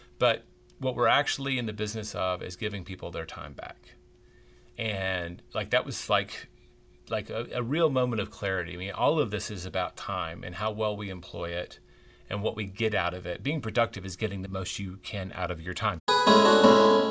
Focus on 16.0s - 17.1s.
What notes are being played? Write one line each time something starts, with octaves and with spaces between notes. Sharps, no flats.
G#4 B4
A2 G#3 C#4 E4 G#4
D4 F#4
A2 G#3 C#4 E4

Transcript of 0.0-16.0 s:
But what we're actually in the business of is giving people their time back. And like that was like like a, a real moment of clarity. I mean, all of this is about time and how well we employ it and what we get out of it. Being productive is getting the most you can out of your time.